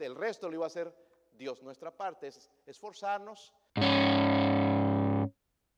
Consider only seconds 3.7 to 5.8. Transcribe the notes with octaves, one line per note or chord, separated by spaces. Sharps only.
G#2 C#4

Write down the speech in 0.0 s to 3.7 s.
El resto lo iba a hacer Dios. Nuestra parte es esforzarnos